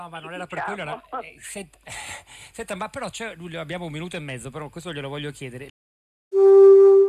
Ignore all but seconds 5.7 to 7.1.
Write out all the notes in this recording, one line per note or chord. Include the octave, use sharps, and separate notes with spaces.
G4